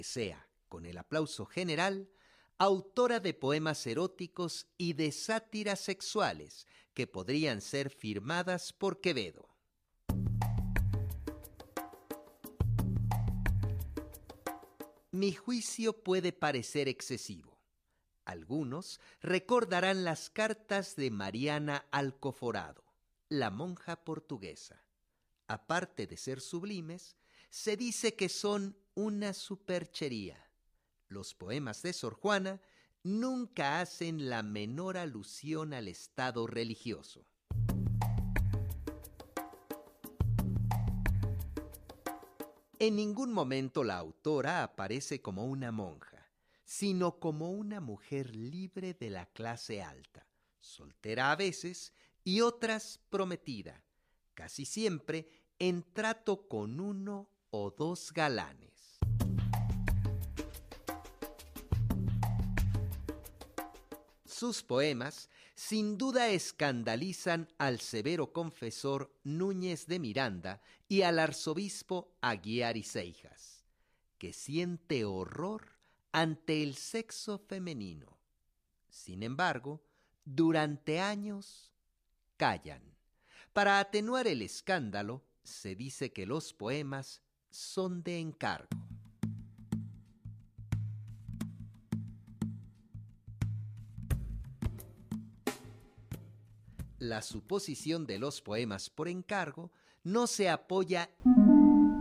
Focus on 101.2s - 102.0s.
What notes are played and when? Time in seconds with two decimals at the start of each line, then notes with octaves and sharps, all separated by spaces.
101.25 B3
101.37 G#3
101.48 D4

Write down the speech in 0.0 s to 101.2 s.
sea, con el aplauso general, autora de poemas eróticos y de sátiras sexuales que podrían ser firmadas por Quevedo. Mi juicio puede parecer excesivo. Algunos recordarán las cartas de Mariana Alcoforado, la monja portuguesa. Aparte de ser sublimes, se dice que son una superchería. Los poemas de Sor Juana nunca hacen la menor alusión al estado religioso. En ningún momento la autora aparece como una monja, sino como una mujer libre de la clase alta, soltera a veces y otras prometida, casi siempre en trato con uno o dos galanes. Sus poemas sin duda escandalizan al severo confesor Núñez de Miranda y al arzobispo Aguiar y Seijas, que siente horror ante el sexo femenino. Sin embargo, durante años callan. Para atenuar el escándalo, se dice que los poemas son de encargo. La suposición de los poemas por encargo no se apoya